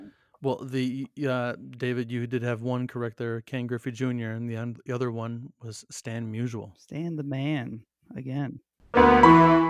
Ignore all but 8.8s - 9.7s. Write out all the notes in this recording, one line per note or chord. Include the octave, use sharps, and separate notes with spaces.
D2 A#3 B3
E3 B5 C#6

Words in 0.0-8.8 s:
Well, the uh, David, you did have one correct there, Ken Griffey Jr., and the, un- the other one was Stan Musial. Stan the man again.